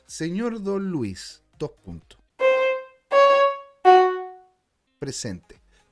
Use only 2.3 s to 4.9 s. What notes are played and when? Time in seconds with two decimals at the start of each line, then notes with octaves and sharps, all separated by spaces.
2.40 C5
3.12 C#5
3.85 F#4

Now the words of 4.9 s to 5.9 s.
Presente.